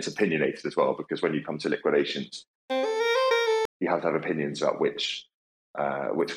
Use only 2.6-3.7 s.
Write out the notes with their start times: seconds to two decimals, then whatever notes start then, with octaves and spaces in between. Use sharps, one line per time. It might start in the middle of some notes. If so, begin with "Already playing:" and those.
2.70 C4
2.85 A4
3.00 A#4
3.15 C5
3.31 A#4
3.46 A4